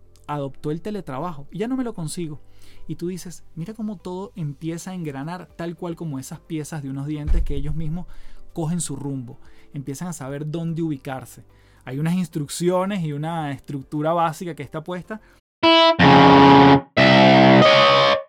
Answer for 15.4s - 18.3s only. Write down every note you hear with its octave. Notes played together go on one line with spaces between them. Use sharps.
E4
F2 C#3
C2 E5
C#5 D#5